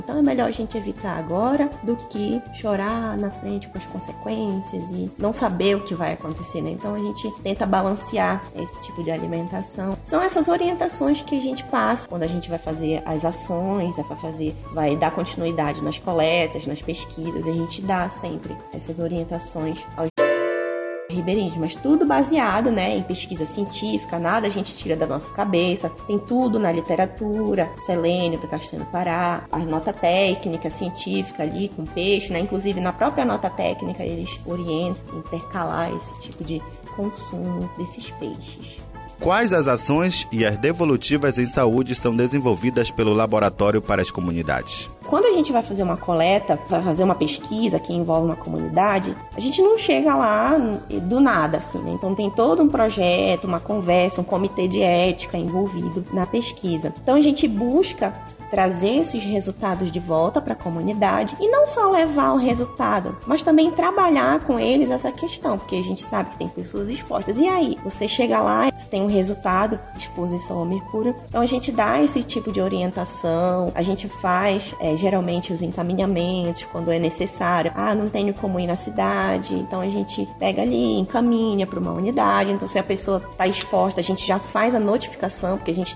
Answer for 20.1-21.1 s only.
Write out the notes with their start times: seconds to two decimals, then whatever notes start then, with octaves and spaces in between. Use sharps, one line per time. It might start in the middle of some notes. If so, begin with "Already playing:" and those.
20.18 F4 A4 B4 C#5 D5 E5